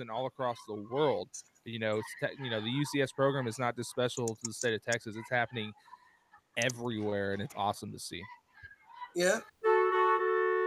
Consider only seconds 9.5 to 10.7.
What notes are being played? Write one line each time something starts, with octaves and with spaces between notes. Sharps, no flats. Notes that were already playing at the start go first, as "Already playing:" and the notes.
F#4 A4
F#4 A4
F#4 A4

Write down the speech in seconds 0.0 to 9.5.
and all across the world. You know, te- you know the UCS program is not just special to the state of Texas; it's happening everywhere, and it's awesome to see. Yeah,